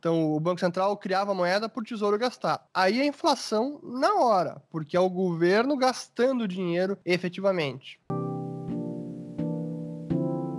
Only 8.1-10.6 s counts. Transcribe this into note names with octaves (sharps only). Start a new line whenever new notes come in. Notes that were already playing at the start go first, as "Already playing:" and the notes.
Already playing: C3 E3 A#3 D4 G4
F3 A#3 D4
E3 A#3 D4
D3 F3 C4 E4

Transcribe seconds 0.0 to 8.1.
Então, o Banco Central criava moeda por Tesouro gastar. Aí a inflação na hora, porque é o governo gastando dinheiro efetivamente.